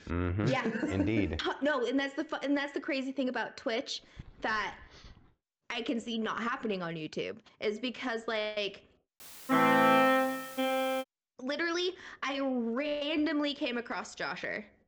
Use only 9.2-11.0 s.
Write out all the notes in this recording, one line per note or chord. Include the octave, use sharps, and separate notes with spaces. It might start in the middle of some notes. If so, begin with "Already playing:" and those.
A2 E3 A3 C4
C4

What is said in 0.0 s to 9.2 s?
Mhm. Yeah. indeed no, and that's the fu- and that's the crazy thing about Twitch that I can see not happening on YouTube is because like